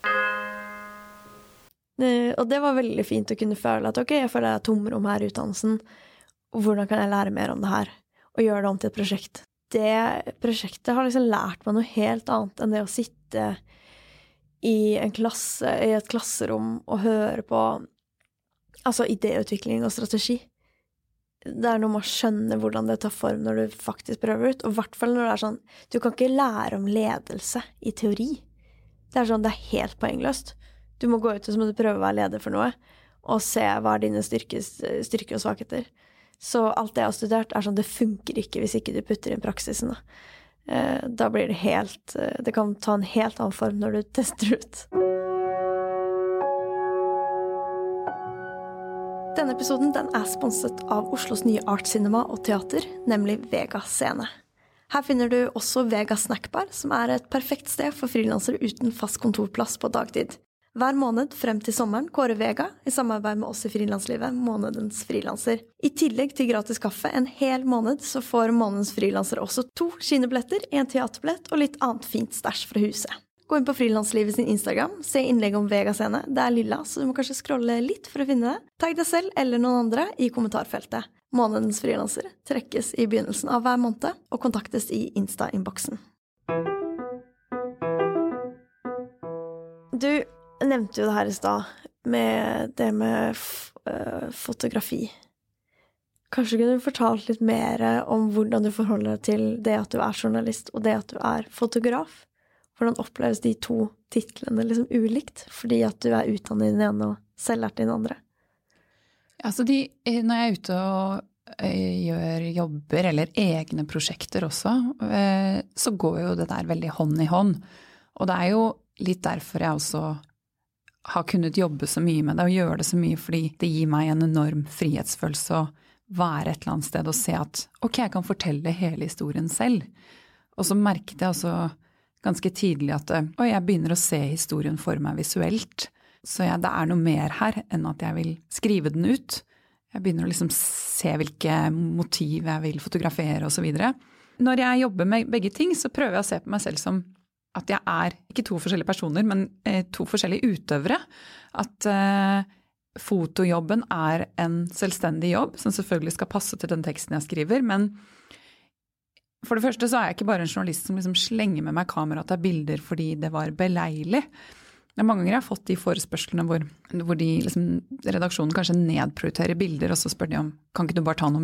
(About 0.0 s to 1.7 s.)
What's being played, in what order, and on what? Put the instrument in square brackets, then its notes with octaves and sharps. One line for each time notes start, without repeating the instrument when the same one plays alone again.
[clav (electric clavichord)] G#3 C5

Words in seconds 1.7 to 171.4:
Eh, og det var veldig fint å kunne føle at ok, jeg føler det er tomrom her i utdannelsen, hvordan kan jeg lære mer om det her, og gjøre det om til et prosjekt. Det prosjektet har liksom lært meg noe helt annet enn det å sitte i klasse, i et klasserom og høre på altså idéutvikling og strategi. Det er noe med å skjønne hvordan det tar form når du faktisk prøver ut, og i hvert fall når det er sånn Du kan ikke lære om ledelse i teori. Det er sånn, det er helt poengløst. Du må gå ut og så må du prøve å være leder for noe, og se hva er dine styrker, styrker og svakheter. Så alt det jeg har studert, er sånn det funker ikke hvis ikke du putter inn praksisen. Da, da blir det helt eh, Det kan ta en helt annen form når du tester ut. Denne episoden den er sponset av Oslos nye Art Cinema og teater, nemlig Vega Scene. Her finner du også Vega Snackbar, som er et perfekt sted for frilansere uten fast kontorplass på dagtid. Hver måned frem til sommeren kårer Vega, i samarbeid med oss i Frilanslivet, månedens frilanser. I tillegg til gratis kaffe en hel måned, så får månedens frilanser også to kinobilletter, en teaterbillett og litt annet fint stæsj fra huset. Gå inn på Frilanslivet sin Instagram, se innlegget om Vega scene. Det er lilla, så du må kanskje scrolle litt for å finne det. Tagg deg selv eller noen andre i kommentarfeltet. Månedens frilanser trekkes i begynnelsen av hver måned og kontaktes i Insta-innboksen. Du nevnte jo det her i stad, med det med uh, fotografi. Kanskje kunne du fortalt litt mer om hvordan du forholder deg til det at du er journalist, og det at du er fotograf? Hvordan oppleves de to titlene liksom ulikt, fordi at du er utdannet i den ene og selvlært i den andre? Altså de, eh, når jeg er ute og eh, gjør jobber, eller egne prosjekter også, så går jo det der veldig hånd i hånd. Og det er jo litt derfor jeg også har kunnet jobbe så mye med det og gjøre det så mye, fordi det gir meg en enorm frihetsfølelse å være et eller annet sted og se at ok, jeg kan fortelle hele historien selv. Og så merket jeg altså ganske tidlig at oi, jeg begynner å se historien for meg visuelt. Så jeg, det er noe mer her enn at jeg vil skrive den ut. Jeg begynner å liksom se hvilke motiv jeg vil fotografere osv. Når jeg jobber med begge ting, så prøver jeg å se på meg selv som at jeg er ikke to forskjellige personer, men eh, to forskjellige utøvere. At uh, fotojobben er en selvstendig jobb som selvfølgelig skal passe til den teksten jeg skriver. Men for det første så er jeg ikke bare en journalist som liksom slenger med meg kamera og tar bilder fordi det var beleilig. Det er mange ganger jeg har fått de forespørslene hvor, hvor de, liksom, redaksjonen kanskje nedprioriterer bilder, og så spør de om kan ikke du bare ta noen